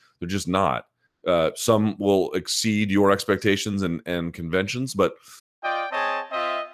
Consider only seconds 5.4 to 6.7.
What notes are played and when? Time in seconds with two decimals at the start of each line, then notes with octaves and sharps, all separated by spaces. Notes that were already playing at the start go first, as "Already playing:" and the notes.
5.63 F4 D5 D#5 G5
5.92 C4 G#4 C#5 D#5 A5
6.31 C4 F4 D#5 E5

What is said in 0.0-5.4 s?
They're just not. Uh, some will exceed your expectations and, and conventions, but